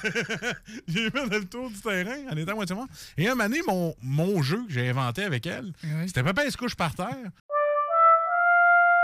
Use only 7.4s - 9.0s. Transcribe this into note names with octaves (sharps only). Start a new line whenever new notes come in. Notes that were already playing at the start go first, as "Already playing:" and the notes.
D5
E5
F5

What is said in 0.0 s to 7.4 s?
j'ai fait le tour du terrain en étant moitié mort. Et un moment donné, mon, mon jeu que j'ai inventé avec elle, c'était papa, elle se couche par terre,